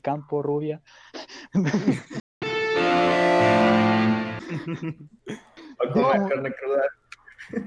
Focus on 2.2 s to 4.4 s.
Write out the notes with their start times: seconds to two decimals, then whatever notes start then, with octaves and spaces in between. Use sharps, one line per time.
2.43 A4
2.76 F3 D4 F4 A4
3.11 E5
3.40 A2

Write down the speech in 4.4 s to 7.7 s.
O comer carne cruda.